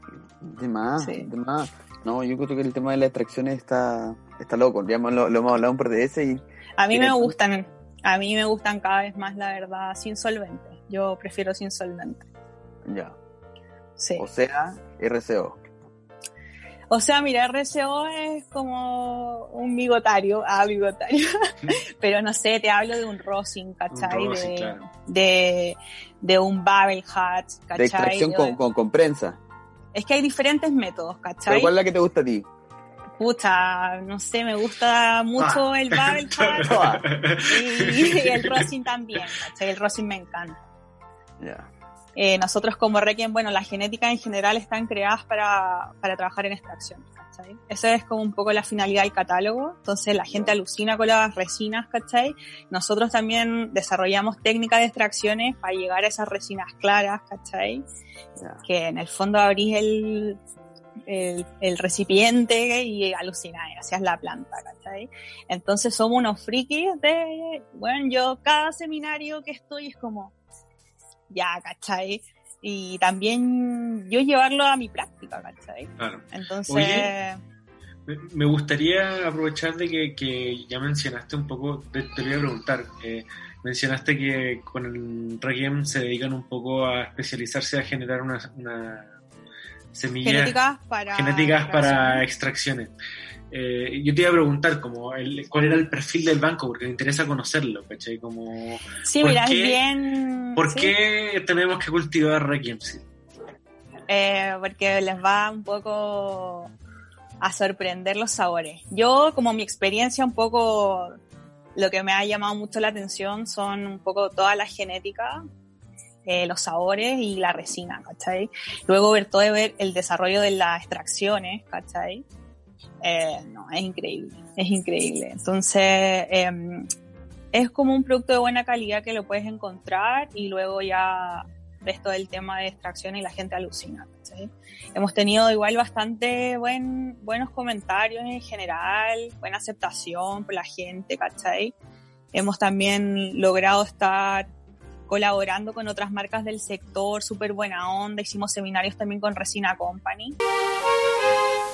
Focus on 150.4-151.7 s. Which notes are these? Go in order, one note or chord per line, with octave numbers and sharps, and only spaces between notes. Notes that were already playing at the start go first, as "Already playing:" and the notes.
Already playing: G4 A#4
A#4 C#5
G#4 C5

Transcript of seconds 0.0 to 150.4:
de más, sí. de más. No, yo creo que el tema de las extracciones está, está loco, ya lo, lo hemos hablado un par de veces y... A mí me gustan, a mí me gustan cada vez más, la verdad, sin solvente. Yo prefiero sin solvente. Ya. Sí. O sea, RCO. O sea, mira, RCO es como un bigotario, ah, bigotario, pero no sé, te hablo de un rosin, ¿cachai? Un rosin, de, claro. de, de, un barrel hat, ¿cachai? De extracción con, con, con, prensa. Es que hay diferentes métodos, ¿cachai? ¿Pero cuál es la que te gusta a ti? Pucha, no sé, me gusta mucho ah. el barrel hat y, y, el rosin también, ¿cachai? El rosin me encanta. Ya. eh, nosotros como Requiem, bueno, las genéticas en general están creadas para, para trabajar en extracción, ¿cachai? Esa es como un poco la finalidad del catálogo, entonces la gente alucina con las resinas, ¿cachai? Nosotros también desarrollamos técnicas de extracciones para llegar a esas resinas claras, ¿cachai? Que en el fondo abrís el, el, el, recipiente y alucináis, hacías la planta, ¿cachai? Entonces somos unos frikis de, bueno, yo cada seminario que estoy es como, ya, ¿cachai? Y también yo llevarlo a mi práctica, ¿cachai? Claro. Entonces... me gustaría aprovechar de que, que, ya mencionaste un poco, te, te voy a preguntar, eh, mencionaste que con el Requiem se dedican un poco a especializarse a generar una, una semillas genéticas para, genéticas para extracciones. Eh, yo te iba a preguntar como el, cuál era el perfil del banco, porque me interesa conocerlo, ¿cachai? Como, sí, mira, qué, bien... ¿Por ¿sí? qué tenemos que cultivar Requiem? Eh, porque les va un poco a sorprender los sabores. Yo, como mi experiencia un poco, lo que me ha llamado mucho la atención son un poco toda la genética, eh, los sabores y la resina, ¿cachai? Luego ver todo ver el desarrollo de las extracciones, ¿cachai? Eh, no, es increíble, es increíble. Entonces, eh, es como un producto de buena calidad que lo puedes encontrar y luego ya ves todo el tema de extracción y la gente alucina. Hemos tenido igual bastante buen, buenos comentarios en general, buena aceptación por la gente, ¿cachai? Hemos también logrado estar colaborando con otras marcas del sector, súper buena onda, hicimos seminarios también con Resina Company,